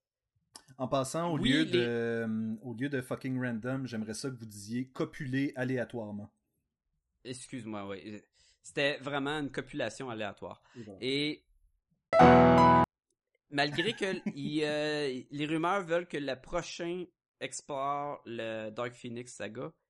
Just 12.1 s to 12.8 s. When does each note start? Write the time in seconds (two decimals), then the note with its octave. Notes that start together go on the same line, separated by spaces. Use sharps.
12.13 E5
12.19 E2 B2 F#3 B3 E4 F#5
12.58 B5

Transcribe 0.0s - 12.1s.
En passant, au Oui, lieu les- de, euh, au lieu de fucking random, j'aimerais ça que vous disiez copuler aléatoirement. Excuse-moi, ouais. C'était vraiment une copulation aléatoire. Et